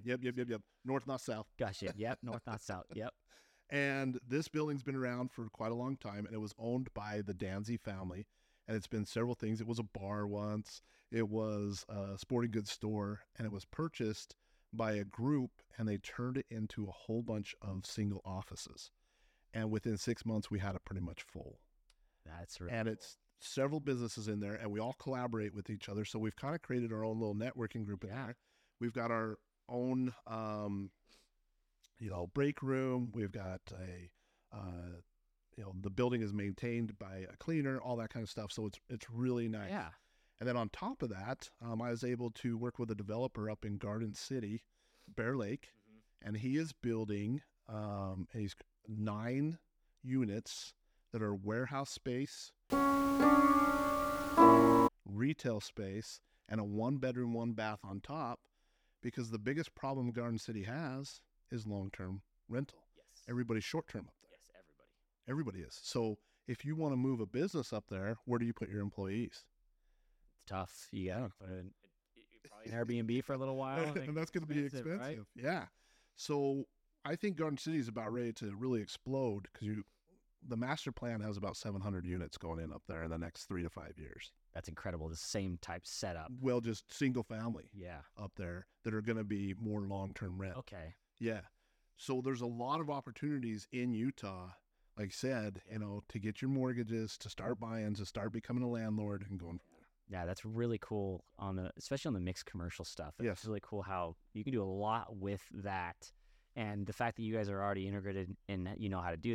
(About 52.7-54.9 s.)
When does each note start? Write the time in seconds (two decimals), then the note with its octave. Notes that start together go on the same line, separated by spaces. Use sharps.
52.72 C#4
53.20 C#4 D4
54.37 A#2 C#4 E4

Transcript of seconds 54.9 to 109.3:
retail space, and a one bedroom, one bath on top. Because the biggest problem Garden City has is long term rental. Yes. Everybody's short term up there. yes. Everybody. Everybody is. So if you want to move a business up there, where do you put your employees? It's tough. You gotta put in probably an Airbnb for a little while. And that's going to be expensive, expensive. right? Yeah. So I think Garden City is about ready to really explode because you, the master plan has about 700 units going in up there in the next three to five years. That's incredible. The same type setup. Well, just single family Yeah. up there that are going to be more long term rent. Okay. Yeah. So there's a lot of opportunities in Utah, like I said, you know, to get your mortgages, to start buying, to start becoming a landlord and going from there. Yeah, that's really cool on the especially on the mixed commercial stuff. It's Yes. really cool how you can do a lot with that. And the fact that you guys are already integrated and you know how to do